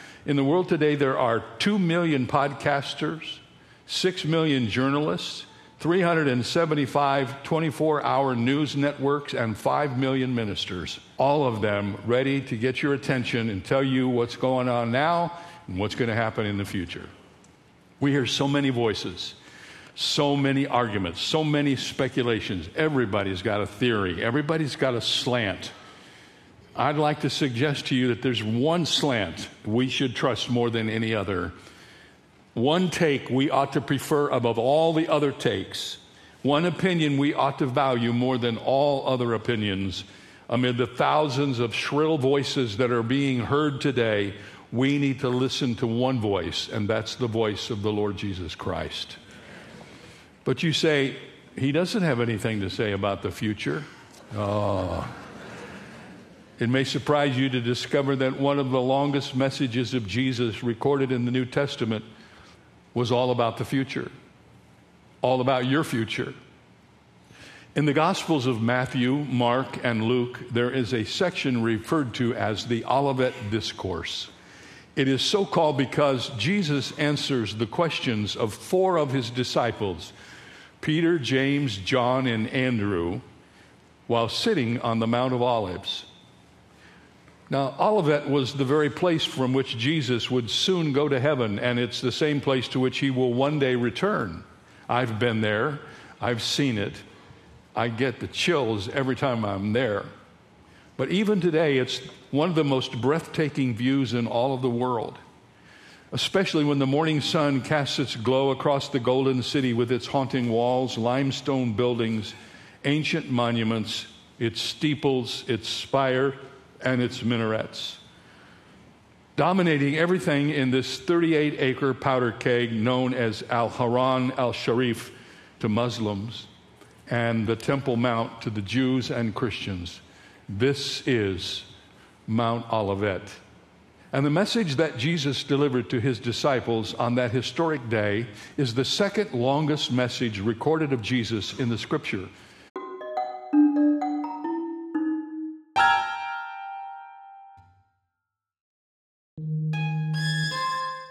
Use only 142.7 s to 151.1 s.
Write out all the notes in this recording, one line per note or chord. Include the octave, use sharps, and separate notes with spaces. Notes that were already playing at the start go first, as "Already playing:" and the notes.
F#4
D#5
F#5
D4
D5
F#5
A#5
E4
D#4
G5 A5 A#5 E6 F6 G#6
D#3
G#5
G#6 A6
C5